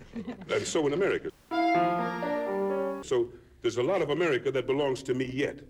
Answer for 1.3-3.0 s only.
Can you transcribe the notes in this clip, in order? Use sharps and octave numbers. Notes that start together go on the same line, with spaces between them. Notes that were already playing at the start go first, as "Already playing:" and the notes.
E4 F5
F3
A#3 A#4
D4
G3
C#4